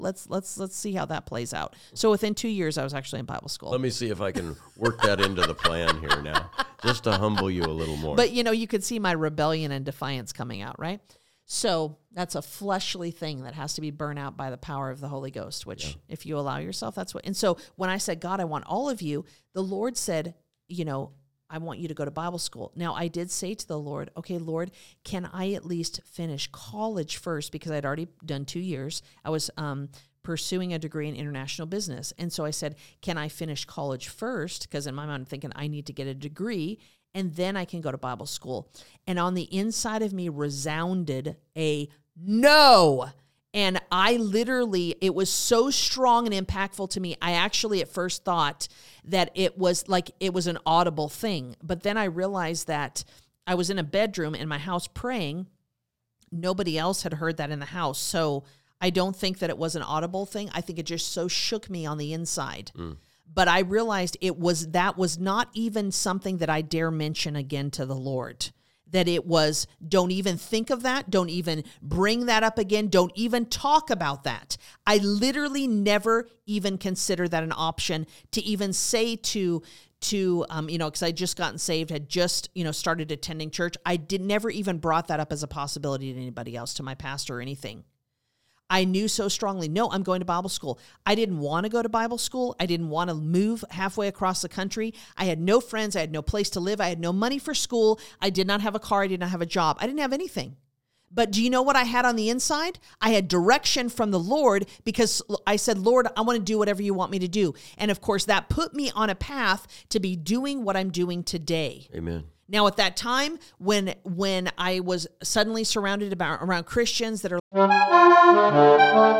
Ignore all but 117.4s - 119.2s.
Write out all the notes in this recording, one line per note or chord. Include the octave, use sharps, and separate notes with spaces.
G3
G#5
F4
F4
G#3
D3
G5
A3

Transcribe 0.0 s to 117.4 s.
Let's let's let's see how that plays out. So within two years, I was actually in Bible school. Let me see if I can work that into the plan here now, just to humble you a little more. But you know, you could see my rebellion and defiance coming out, right? So that's a fleshly thing that has to be burnt out by the power of the Holy Ghost, which if you allow yourself, that's what. And so when I said, God, I want all of you, the Lord said, you know, I want you to go to Bible school. Now, I did say to the Lord, okay, Lord, can I at least finish college first? Because I'd already done two years. I was um, pursuing a degree in international business. And so I said, can I finish college first? Because in my mind, I'm thinking I need to get a degree and then I can go to Bible school. And on the inside of me resounded a no. And I literally, it was so strong and impactful to me. I actually at first thought that it was like it was an audible thing. But then I realized that I was in a bedroom in my house praying. Nobody else had heard that in the house. So I don't think that it was an audible thing. I think it just so shook me on the inside. Mm. But I realized it was that was not even something that I dare mention again to the Lord. That it was, don't even think of that. Don't even bring that up again. Don't even talk about that. I literally never even considered that an option to even say to, to um, you know, because I just gotten saved, had just, you know, started attending church. I did never even brought that up as a possibility to anybody else, to my pastor or anything. I knew so strongly, no, I'm going to Bible school. I didn't want to go to Bible school. I didn't want to move halfway across the country. I had no friends. I had no place to live. I had no money for school. I did not have a car. I did not have a job. I didn't have anything. But do you know what I had on the inside? I had direction from the Lord because I said, Lord, I want to do whatever you want me to do. And of course, that put me on a path to be doing what I'm doing today. Amen. Now, at that time, when when I was suddenly surrounded about around Christians that are